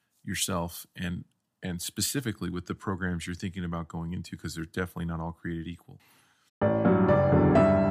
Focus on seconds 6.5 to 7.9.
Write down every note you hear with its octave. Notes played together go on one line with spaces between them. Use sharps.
A1 D5
G2 F#3
F#1 D5
E2 D3 F#3
G2 E5